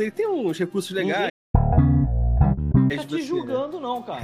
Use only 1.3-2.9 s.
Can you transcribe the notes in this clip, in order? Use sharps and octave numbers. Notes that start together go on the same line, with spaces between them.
D1
D#2 C#3 B3 C#4
A#1
C2 D#3 G3
D2
C3 G3 C4